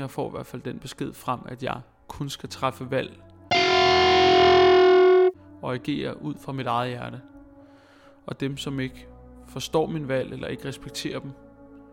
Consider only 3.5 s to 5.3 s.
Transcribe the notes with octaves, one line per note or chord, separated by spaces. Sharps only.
F#4 F5